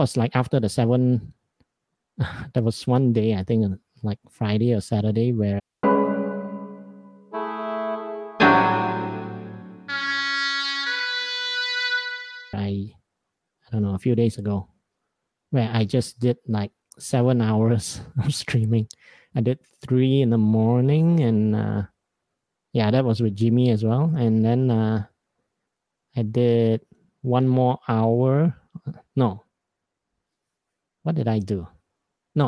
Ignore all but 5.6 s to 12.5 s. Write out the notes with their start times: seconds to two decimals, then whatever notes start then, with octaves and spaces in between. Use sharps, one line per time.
5.83 G3 G#3 C#4 B4
7.33 A3 E4 G#4
8.40 A2 F#3 G3 C4 D4 G#5
9.90 C#4
10.87 B4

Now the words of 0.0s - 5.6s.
was like after the seven there was one day i think like friday or saturday where